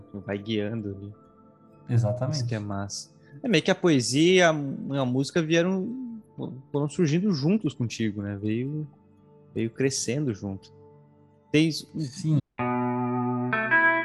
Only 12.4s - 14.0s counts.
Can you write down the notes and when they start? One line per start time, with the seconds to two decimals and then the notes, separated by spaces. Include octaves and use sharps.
12.59 B2
13.53 A3
13.71 E4